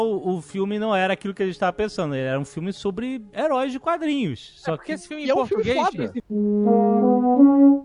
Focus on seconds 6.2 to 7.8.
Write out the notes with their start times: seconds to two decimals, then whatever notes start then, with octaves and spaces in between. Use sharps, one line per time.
6.31 G#3
6.66 A#3
7.01 B3
7.36 C#4